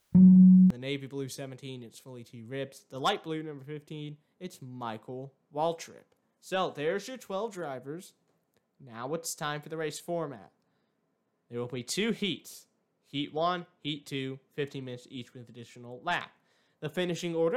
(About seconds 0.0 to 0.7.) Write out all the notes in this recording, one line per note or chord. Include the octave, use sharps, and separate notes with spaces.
F#3